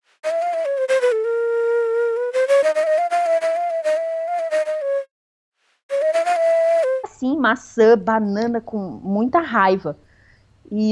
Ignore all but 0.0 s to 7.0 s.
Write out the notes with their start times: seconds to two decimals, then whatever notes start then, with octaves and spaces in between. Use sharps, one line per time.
0.24 D#5
0.31 E5
0.42 F5
0.54 E5
0.65 C#5
0.78 C5
0.89 C5
1.01 B4
1.12 A4
1.24 A#4
2.17 B4
2.33 C5
2.48 C#5
2.64 D#5
2.75 D#5
2.83 E5
2.87 D#5
2.98 F5
3.11 F5
3.26 E5
3.42 E5
3.56 F5
3.70 E5
3.84 D#5
3.97 E5
4.28 F5
4.39 E5
4.51 D#5
4.66 D#5
4.82 C#5
5.91 C#5
6.02 D#5
6.13 E5
6.25 F5
6.36 E5
6.83 C5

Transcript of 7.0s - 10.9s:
assim, maçã, banana com muita raiva. E